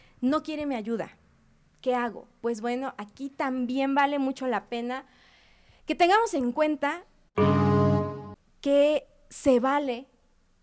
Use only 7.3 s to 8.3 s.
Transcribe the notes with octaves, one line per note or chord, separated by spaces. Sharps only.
G2 C#3 G#3 G#4